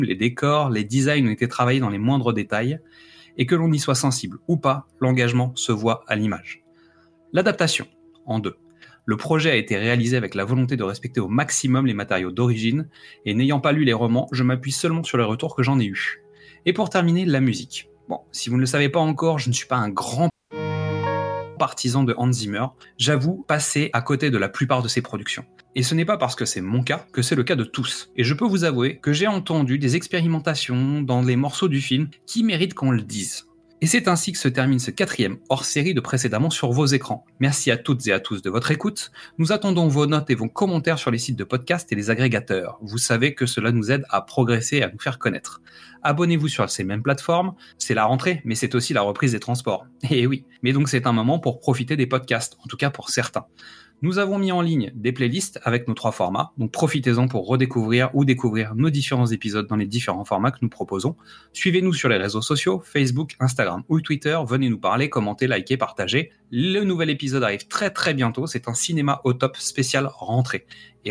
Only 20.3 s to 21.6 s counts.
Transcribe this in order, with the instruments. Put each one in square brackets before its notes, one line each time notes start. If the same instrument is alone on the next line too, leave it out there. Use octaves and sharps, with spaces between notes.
[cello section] G#2 D#3 [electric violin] A#4
[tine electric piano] C#5 A#5